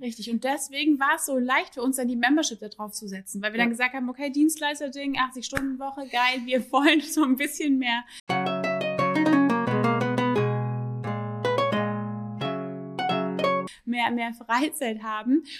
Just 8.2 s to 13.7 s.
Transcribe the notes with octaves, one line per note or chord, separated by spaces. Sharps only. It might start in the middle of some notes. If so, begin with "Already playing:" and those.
C#3 F#3 F#5
E5
E5
D#5
C#3 F#3 C#5
D#4
D#4
C#4
A#3
B2 G#3 B3
A#3
B3
B3
B2 G#3 G#4
A#2 G#3
B4
C#5
A#2 G#3 D#5
C#3 F#3 E5
F#5
C#3 F#3 E5
D#5
C#5